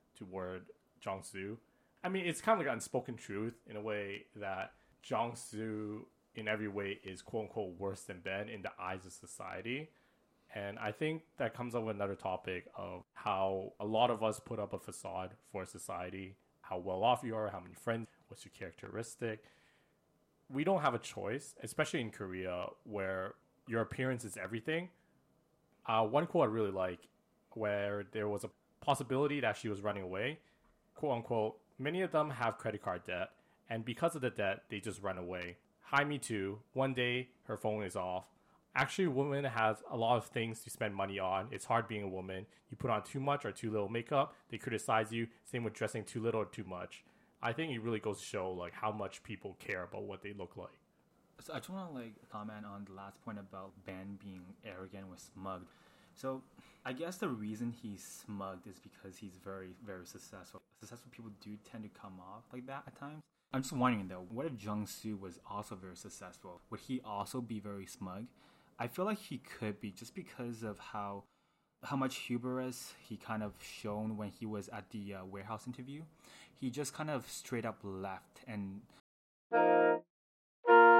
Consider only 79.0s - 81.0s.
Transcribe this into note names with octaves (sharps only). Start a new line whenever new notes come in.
F3 A#3 D#4 A#4
A#3 F4 A#4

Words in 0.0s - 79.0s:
toward Soo. I mean, it's kind of like unspoken truth in a way that Soo, in every way, is quote unquote worse than Ben in the eyes of society. And I think that comes up with another topic of how a lot of us put up a facade for society, how well off you are, how many friends, what's your characteristic we don't have a choice, especially in Korea where your appearance is everything. Uh, one quote I really like, where there was a possibility that she was running away, quote unquote, many of them have credit card debt, and because of the debt, they just run away. Hi, me too. One day, her phone is off. Actually, a woman has a lot of things to spend money on. It's hard being a woman. You put on too much or too little makeup, they criticize you. Same with dressing too little or too much. I think it really goes to show like how much people care about what they look like. So I just want to like comment on the last point about Ben being arrogant or smug. So I guess the reason he's smug is because he's very very successful. Successful people do tend to come off like that at times. I'm just wondering though, what if Jung Soo was also very successful? Would he also be very smug? I feel like he could be just because of how how much hubris he kind of shown when he was at the uh, warehouse interview. He just kind of straight up left and